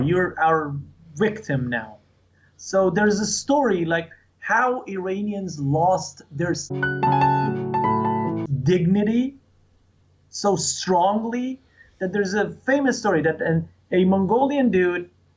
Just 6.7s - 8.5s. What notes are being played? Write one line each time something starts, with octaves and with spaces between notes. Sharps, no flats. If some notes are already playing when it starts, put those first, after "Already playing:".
Already playing: C#3 F#3
F#6
C#3 F#3 A5
G#5
A5
A2 F#3
A5
A2 F#3 B5
A5
A2 E3